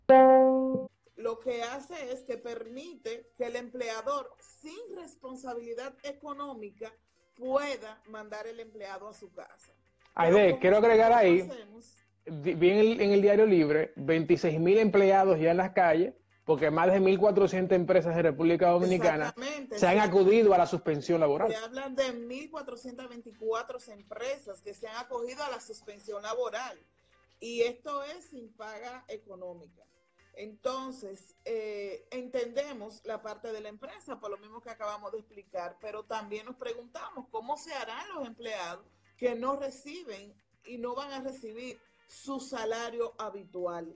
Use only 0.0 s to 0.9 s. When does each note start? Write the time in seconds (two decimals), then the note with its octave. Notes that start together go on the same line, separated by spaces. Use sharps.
0.09 C4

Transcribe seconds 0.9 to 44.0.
lo que hace es que permite que el empleador sin responsabilidad económica pueda mandar el empleado a su casa. Aide, quiero agregar ahí, vi en el, diario libre, 26 mil empleados ya en las calles porque más de 1.400 empresas de República Dominicana se han acudido a la suspensión laboral. Se hablan de 1.424 empresas que se han acogido a la suspensión laboral y esto es sin paga económica. Entonces, eh, entendemos la parte de la empresa, por lo mismo que acabamos de explicar, pero también nos preguntamos cómo se harán los empleados que no reciben y no van a recibir su salario habitual.